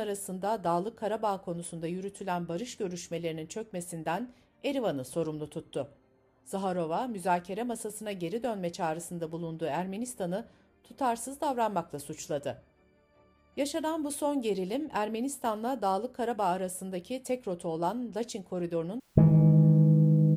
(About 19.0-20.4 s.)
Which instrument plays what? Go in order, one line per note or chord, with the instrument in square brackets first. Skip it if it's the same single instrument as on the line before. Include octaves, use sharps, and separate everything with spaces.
[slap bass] D#3 E3 G#3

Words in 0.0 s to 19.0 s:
arasında Dağlık Karabağ konusunda yürütülen barış görüşmelerinin çökmesinden Erivan'ı sorumlu tuttu. Zaharova, müzakere masasına geri dönme çağrısında bulunduğu Ermenistan'ı tutarsız davranmakla suçladı. Yaşanan bu son gerilim Ermenistan'la Dağlık Karabağ arasındaki tek rota olan Laçin koridorunun